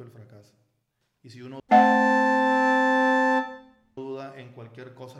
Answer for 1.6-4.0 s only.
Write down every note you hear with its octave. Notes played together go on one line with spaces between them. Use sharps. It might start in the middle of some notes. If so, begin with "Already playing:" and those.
A3 C4 D#5 F#5 A5